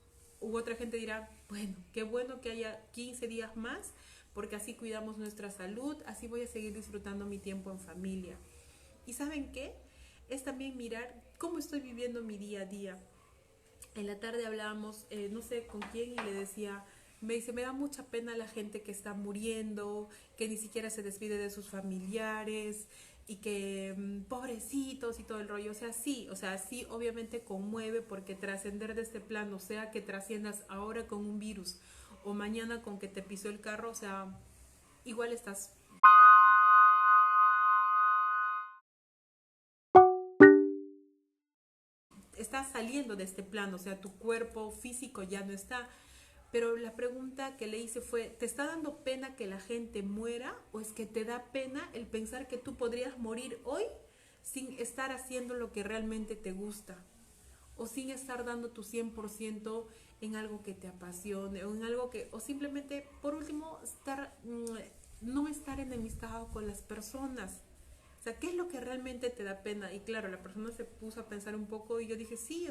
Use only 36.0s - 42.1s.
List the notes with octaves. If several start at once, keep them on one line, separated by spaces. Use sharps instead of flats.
C6 D#6 F#6
F#4 F#5 D6
D4 G4 F#6 A#6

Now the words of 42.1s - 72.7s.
estás saliendo de este plano, o sea, tu cuerpo físico ya no está pero la pregunta que le hice fue, ¿te está dando pena que la gente muera o es que te da pena el pensar que tú podrías morir hoy sin estar haciendo lo que realmente te gusta? O sin estar dando tu 100% en algo que te apasione o en algo que, o simplemente, por último, estar, mm, no estar enemistado con las personas. O sea, ¿qué es lo que realmente te da pena? Y claro, la persona se puso a pensar un poco y yo dije, sí, o